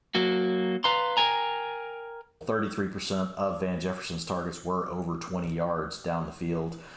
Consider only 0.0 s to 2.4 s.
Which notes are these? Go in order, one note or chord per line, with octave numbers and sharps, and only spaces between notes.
F#3 A#3 F#4
B4 F5 A#5 C6
A#4 G5 G#5 A#5